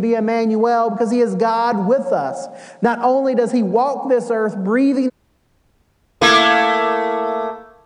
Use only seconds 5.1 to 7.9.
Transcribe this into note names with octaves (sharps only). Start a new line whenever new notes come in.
A3 A#3 E4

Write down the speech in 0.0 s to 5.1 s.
be Emmanuel, because he is God with us. Not only does he walk this earth breathing